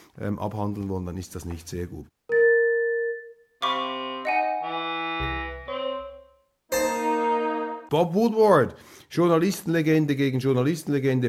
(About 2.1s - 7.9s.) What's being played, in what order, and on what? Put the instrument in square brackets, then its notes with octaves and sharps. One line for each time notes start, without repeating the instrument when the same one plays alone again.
[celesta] A#4 A6
[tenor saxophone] C3 [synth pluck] F5 B5 [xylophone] C#6 D6
[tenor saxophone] D#4 [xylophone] D#5 F#5 G#5
[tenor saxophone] E3
[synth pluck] C2 A#6
[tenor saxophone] C4 [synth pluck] C#5
[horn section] A#3 D#4 [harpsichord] C5 A5